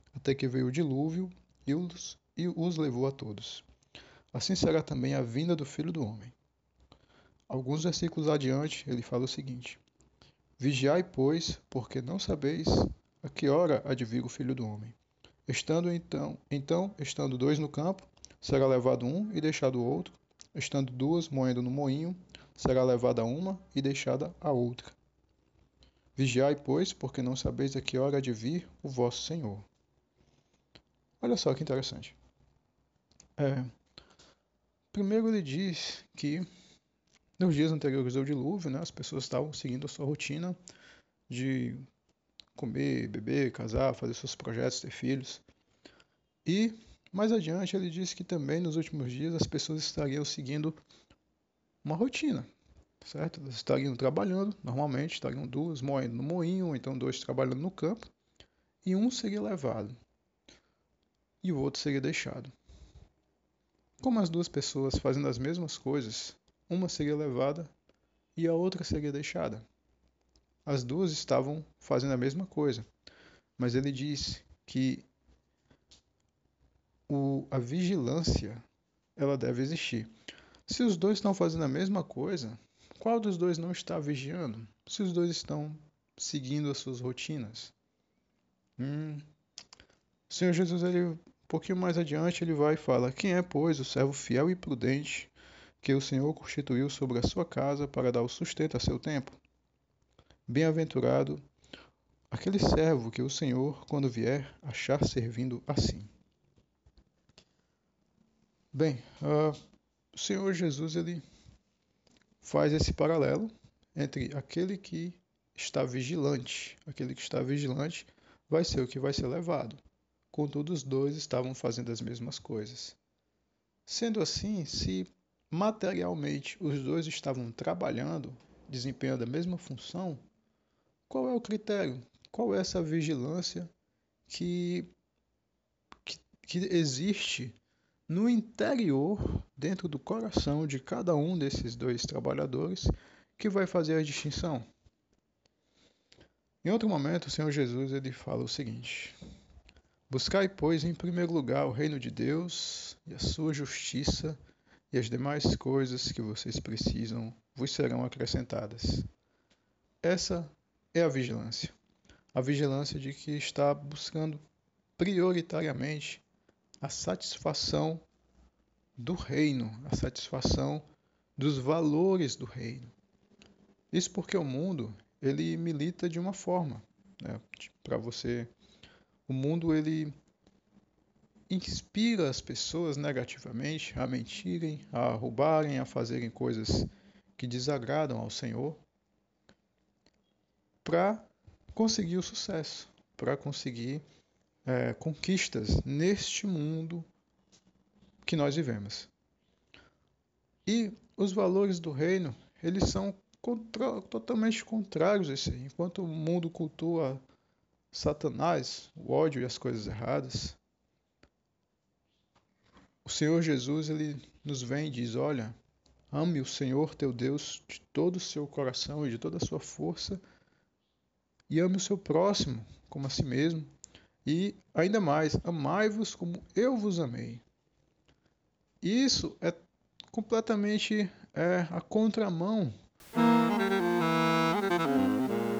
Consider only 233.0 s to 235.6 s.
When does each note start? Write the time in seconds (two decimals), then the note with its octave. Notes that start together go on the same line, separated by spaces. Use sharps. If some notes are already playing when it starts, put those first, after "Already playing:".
233.15 E3 A#3
233.50 G#3
233.58 G3 A#3
233.69 G3
233.80 F3
234.01 E3
234.54 G#3
234.61 G3
234.70 F3
234.78 E3
234.86 C#3 C4
234.97 G2
235.07 G#2
235.19 C3
235.28 A#2 G#3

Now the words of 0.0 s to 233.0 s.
até que veio o dilúvio e os, e os levou a todos. Assim será também a vinda do Filho do Homem. Alguns versículos adiante, ele fala o seguinte: Vigiai, pois, porque não sabeis a que hora há de vir o Filho do Homem. Estando então, então, estando dois no campo, será levado um e deixado o outro. Estando duas moendo no moinho, será levada uma e deixada a outra. Vigiai, pois, porque não sabeis a que hora há de vir o vosso Senhor. Olha só que interessante. É, primeiro ele diz que nos dias anteriores ao dilúvio, né, as pessoas estavam seguindo a sua rotina de comer, beber, casar, fazer seus projetos, ter filhos. E mais adiante ele diz que também nos últimos dias as pessoas estariam seguindo uma rotina, certo? Elas estariam trabalhando normalmente, estariam duas moendo no moinho, ou então dois trabalhando no campo, e um seria levado e o outro seria deixado. Como as duas pessoas fazendo as mesmas coisas, uma seria levada e a outra seria deixada. As duas estavam fazendo a mesma coisa, mas ele diz que o, a vigilância ela deve existir. Se os dois estão fazendo a mesma coisa, qual dos dois não está vigiando? Se os dois estão seguindo as suas rotinas? Hum. O Senhor Jesus ele um pouquinho mais adiante ele vai e fala: Quem é, pois, o servo fiel e prudente que o Senhor constituiu sobre a sua casa para dar o sustento a seu tempo? Bem-aventurado aquele servo que o Senhor, quando vier, achar servindo assim. Bem, uh, o Senhor Jesus ele faz esse paralelo entre aquele que está vigilante, aquele que está vigilante vai ser o que vai ser levado contudo os dois estavam fazendo as mesmas coisas. Sendo assim, se materialmente os dois estavam trabalhando, desempenhando a mesma função, qual é o critério? Qual é essa vigilância que, que, que existe no interior, dentro do coração de cada um desses dois trabalhadores, que vai fazer a distinção? Em outro momento, o Senhor Jesus ele fala o seguinte: Buscai, pois, em primeiro lugar o reino de Deus e a sua justiça, e as demais coisas que vocês precisam vos serão acrescentadas. Essa é a vigilância. A vigilância de que está buscando prioritariamente a satisfação do reino, a satisfação dos valores do reino. Isso porque o mundo ele milita de uma forma, né? para você o mundo ele inspira as pessoas negativamente a mentirem, a roubarem, a fazerem coisas que desagradam ao Senhor para conseguir o sucesso, para conseguir é, conquistas neste mundo que nós vivemos. E os valores do reino, eles são contra, totalmente contrários a isso. Enquanto o mundo cultua Satanás, o ódio e as coisas erradas, o Senhor Jesus ele nos vem e diz: Olha, ame o Senhor teu Deus de todo o seu coração e de toda a sua força, e ame o seu próximo como a si mesmo, e ainda mais, amai-vos como eu vos amei. Isso é completamente é, a contramão